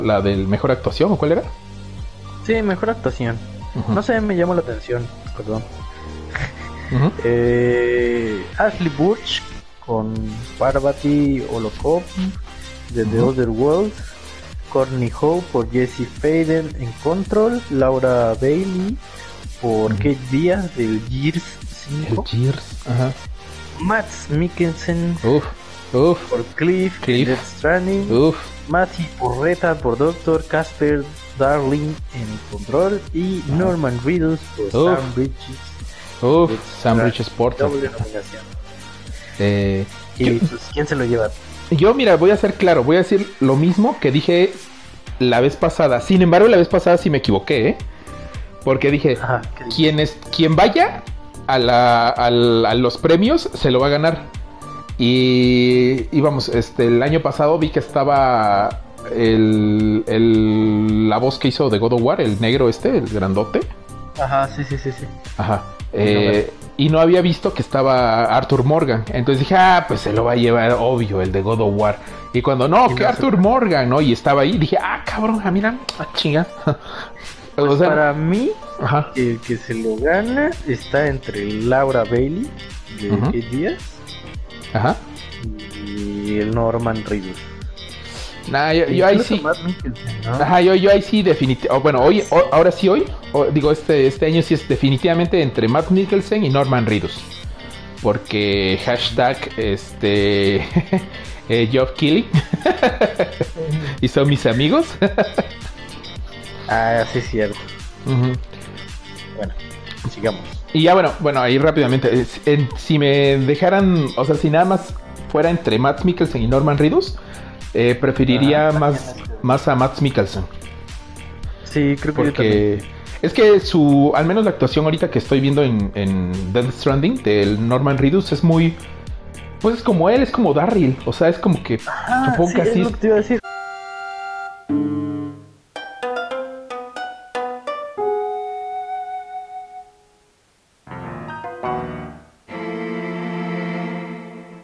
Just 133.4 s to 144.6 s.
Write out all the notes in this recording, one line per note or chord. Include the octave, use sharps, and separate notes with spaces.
G4 F5 F6
G#2 D3
G5
B3
F5
C4
B3
F#5
B3
D5
G#4 F#5
C2 F2
G#1 A#2
A#5 D#6 G6
F4 B4
A#1 D#2 B2 F#5
F3 A3 A#3 E4 A4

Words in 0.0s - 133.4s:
la del mejor actuación, ¿o cuál era? Sí, mejor actuación. No sé, me llamó la atención, perdón. Eh, Ashley Burch con Parvati Holokov de The. Other Worlds. Courtney Howe por Jesse Faden en Control. Laura Bailey por. Kate Díaz del Gears El 5. Gears. Ajá. Matt Mikkelsen Uf, uf, por Cliff, Cliff. Death Stranding. uf. Matthew Porreta por Doctor. Casper Darling en Control. Y Norman Reedus por. Sam Bridges. Uf, Sam. Doble nominación. Eh, ¿Y Yo- pues, quién se lo lleva? yo, mira, voy a ser claro, voy a decir lo mismo que dije la vez pasada. Sin embargo, la vez pasada sí me equivoqué, ¿eh? Porque dije, Ajá, quien, es, quien vaya a, la- a los premios se lo va a ganar. Y, y vamos, este, el año pasado vi que estaba el, el- la voz que hizo de God of War, el negro este, el grandote. Ajá, sí, sí, sí, sí. Ajá. Eh, y no había visto que estaba Arthur Morgan. Entonces dije, ah, pues se lo va a llevar, obvio, el de God of War. Y cuando no, Y que Arthur Morgan, ¿no? Y estaba ahí, dije, ah, cabrón, ah, mira, ah, chinga. o sea, Para mí, ajá. el que se lo gana está entre Laura Bailey de. Kate Díaz Ajá. y el Norman Reedus. Nah, yo, yo ahí sí. Ajá, yo, yo ahí sí definitivamente. bueno, hoy, ahora sí hoy. digo, este, este año sí es definitivamente entre Matt Mikkelsen y Norman Reedus. Porque hashtag este eh, Keighley y son mis amigos. Ah, sí, es cierto. Bueno, sigamos. Y ya bueno, bueno, ahí rápidamente. si me dejaran, o sea, si nada más fuera entre Matt Mikkelsen y Norman Reedus, eh, preferiría Ah, más, más a Matt Mikkelsen. Sí, creo que yo. Porque es que su, al menos la actuación ahorita que estoy viendo en, en Death Stranding del Norman Reedus es muy, pues es como él, es como Darryl, o sea, es como que Ah, supongo sí, que es así lo que te iba a decir,